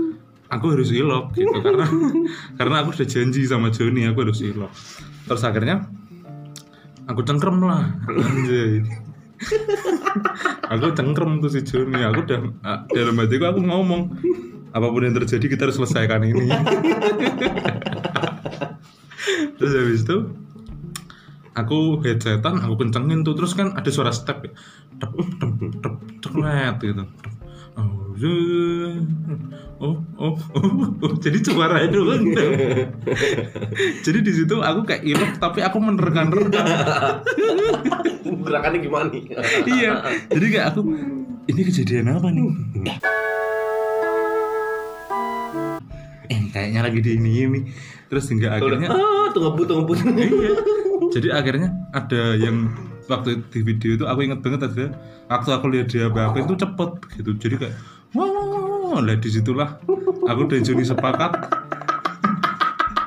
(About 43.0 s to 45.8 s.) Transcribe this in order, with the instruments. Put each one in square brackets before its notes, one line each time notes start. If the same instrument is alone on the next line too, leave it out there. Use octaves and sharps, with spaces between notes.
[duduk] A4 [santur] C#5 F#5 C#6 [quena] E5
[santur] E4
[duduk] A#3 [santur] G4 [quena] B5
[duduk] D3 [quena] E4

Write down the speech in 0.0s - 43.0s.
aku harus ilok gitu. Karena karena aku udah janji sama Joni aku harus ilok terus akhirnya aku cengkrem lah anjay aku cengkrem tuh si Joni aku udah ah, dalam hatiku aku ngomong apa pun yang terjadi kita harus selesaikan ini terus habis itu aku headsetan aku kencengin tuh terus kan ada suara step ya tep tep tep ceklet gitu oh oh oh oh, oh. Jadi suara itu kan jadi di situ aku kayak ilok tapi aku menerka-nerka. Gerakannya gimana nih? Iya. Jadi kayak aku ini kejadian apa nih?